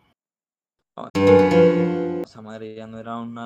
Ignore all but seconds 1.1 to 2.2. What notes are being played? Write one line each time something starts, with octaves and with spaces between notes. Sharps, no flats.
G2
F#2
B3
F3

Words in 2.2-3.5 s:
esa madre ya no era una